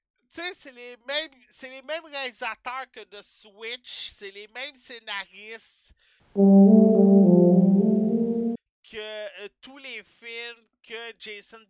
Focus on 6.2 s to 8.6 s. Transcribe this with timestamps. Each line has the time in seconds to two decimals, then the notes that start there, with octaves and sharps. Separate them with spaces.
6.37 G3
6.67 A3
6.95 G3
7.24 F3
7.52 G3
7.80 A3
8.09 A#3